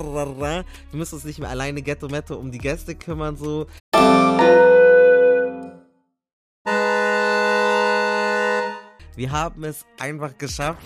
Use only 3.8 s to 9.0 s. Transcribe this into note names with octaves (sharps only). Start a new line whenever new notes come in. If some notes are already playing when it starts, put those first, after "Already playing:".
F2 G3 A4 E5 D6
F4 B4 A#5
G#3 B4 A5 A#5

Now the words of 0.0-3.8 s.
da, da. Wir müssen uns nicht mehr alleine Ghetto Metto um die Gäste kümmern so.